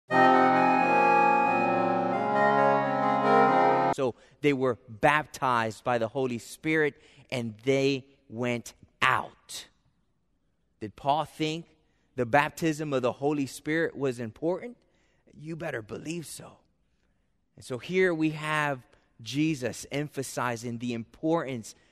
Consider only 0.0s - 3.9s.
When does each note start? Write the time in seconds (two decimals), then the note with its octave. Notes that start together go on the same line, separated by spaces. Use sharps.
0.10 C3 F3 C4 D#4 D#5
0.33 F#5
0.55 G#5
0.78 F3 A#3 C#4
1.45 A#2 F#3 C4
2.12 C#3 G#3 C#4 F5
2.35 D#5
2.57 C#5
2.80 C#3 G#3 C4
3.01 G#4
3.24 A#4
3.46 C#3 F3 C4 D#4 G#4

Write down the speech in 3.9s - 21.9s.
So they were baptized by the Holy Spirit and they went out. Did Paul think the baptism of the Holy Spirit was important? You better believe so. And so here we have Jesus emphasizing the importance